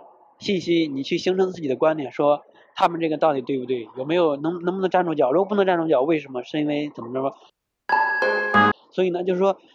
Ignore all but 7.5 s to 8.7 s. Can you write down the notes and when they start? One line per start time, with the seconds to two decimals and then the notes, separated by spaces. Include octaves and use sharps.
7.89 A5 B5 G#6
8.22 G#3 C5
8.54 G#2 A#3 G#4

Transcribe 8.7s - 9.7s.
所以呢，就是说